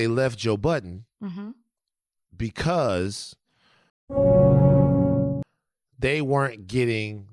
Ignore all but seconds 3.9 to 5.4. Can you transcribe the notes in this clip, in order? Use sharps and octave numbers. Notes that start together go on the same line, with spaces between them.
F1 A#1 A#2 C#3 F#3 C#4